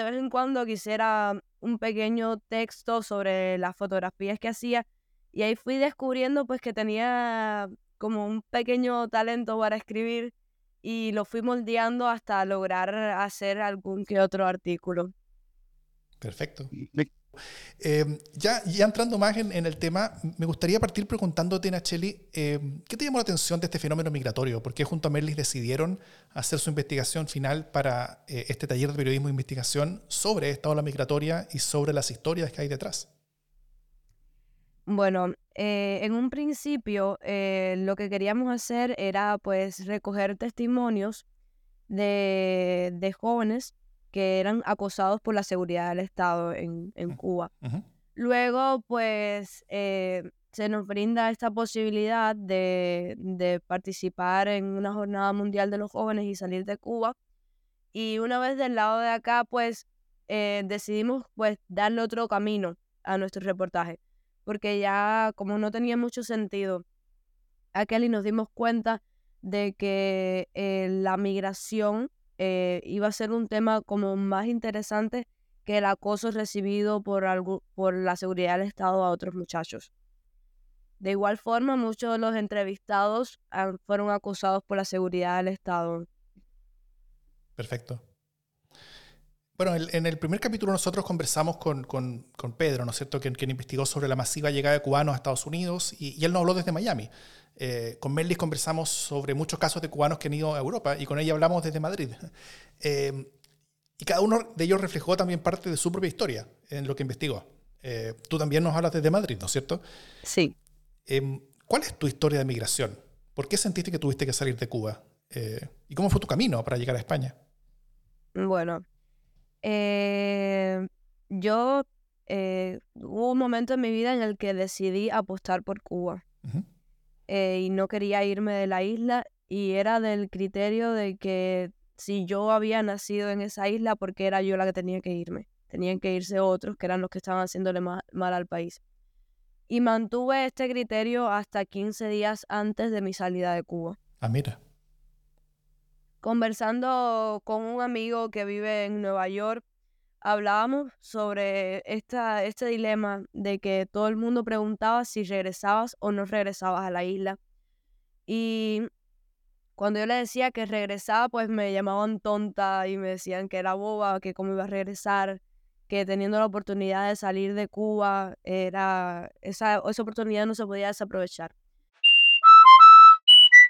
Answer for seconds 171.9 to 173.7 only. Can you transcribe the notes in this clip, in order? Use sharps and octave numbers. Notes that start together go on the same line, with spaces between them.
F7
E6
C6
E6
F#7
B6